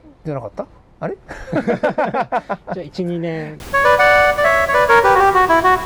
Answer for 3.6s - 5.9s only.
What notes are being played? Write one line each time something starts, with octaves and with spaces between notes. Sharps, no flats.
C#5
B4 D5
D5 F#5
D5
C#5 E5
C#5
B4 D5
A#4 C#5
G4 B4
F#4
G4
F#4
E4
F#4